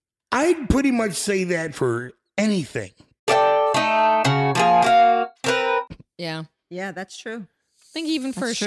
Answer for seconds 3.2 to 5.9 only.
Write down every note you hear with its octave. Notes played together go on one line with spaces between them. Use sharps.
A4 D5 E5 G5
A3 D#4
C#3 F#4
F3 A#3 G#4
A#3 F#4 F5
C4 A#4 B4